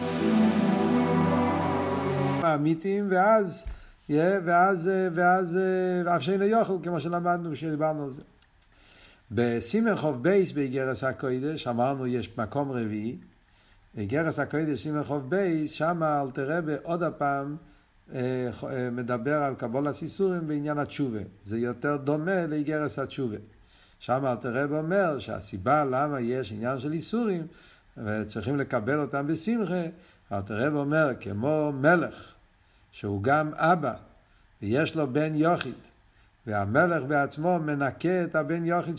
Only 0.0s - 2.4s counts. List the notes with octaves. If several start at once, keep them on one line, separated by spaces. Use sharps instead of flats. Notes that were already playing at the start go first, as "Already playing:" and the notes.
Already playing: F#2 E3 G3 B3
A3
G3
B3
D4
F#2 C#3 G3 C#4
C#4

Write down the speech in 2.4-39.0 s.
האמיתיים, ואז ואז, ואז, ואף שאינו יוכל, כמו שלמדנו כשדיברנו על זה. בסימן כ"ב באגרת הקודש, אמרנו יש מקום רביעי, אגרת הקודש, סימן כ"ב, שם אלטער רבי עוד הפעם אה, אה, מדבר על קבלת היסורים בעניין התשובה. זה יותר דומה לאגרת התשובה. שם אלטער רבי אומר שהסיבה למה יש עניין של יסורים, וצריכים לקבל אותם בשמחה, אלתר רבי אומר, כמו מלך, שהוא גם אבא, ויש לו בן יוחיד, והמלך בעצמו מנקה את הבן יוחיד